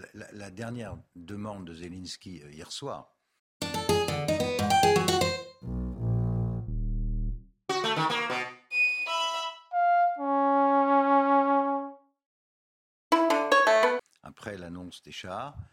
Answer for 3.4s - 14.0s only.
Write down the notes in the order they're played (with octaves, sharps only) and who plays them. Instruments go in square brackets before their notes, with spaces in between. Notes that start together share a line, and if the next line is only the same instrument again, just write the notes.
[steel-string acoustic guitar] D4
A4
G#4
D3
D#4
B3
G#2
G5
G#4
F#3
F#4
C5
[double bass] B1
A#1
[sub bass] D#1
[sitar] F#4
A3
D#3
A#3
B2
[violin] D#7
E5 B5
[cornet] F5
C#4
[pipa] E4
D3
C#5
A3
B3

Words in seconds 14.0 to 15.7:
après l'annonce des chars,